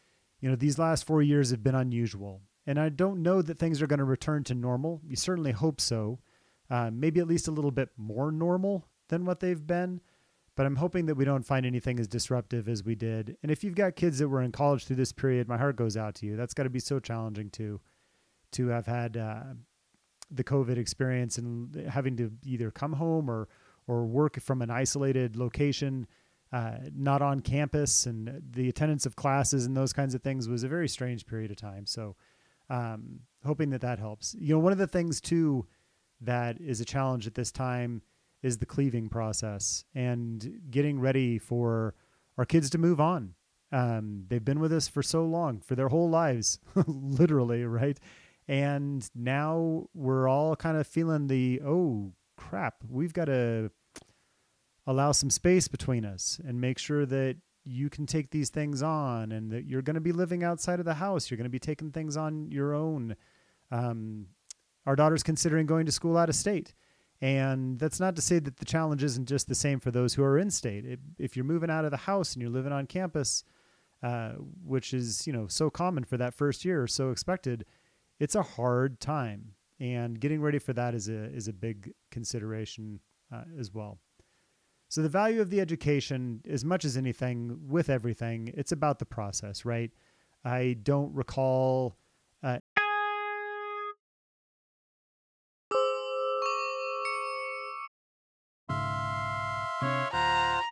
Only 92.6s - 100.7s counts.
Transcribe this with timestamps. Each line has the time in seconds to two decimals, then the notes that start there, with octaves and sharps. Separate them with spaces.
92.77 G#4 G#5
95.71 G#4 C5 D6 E6
96.42 C#6 D6
97.05 C#7
98.69 B1 G#2 C#3 E5 F5 C6
99.81 C3 C#4 D4 C#5
100.13 D1 F4 C5 F#5 A#5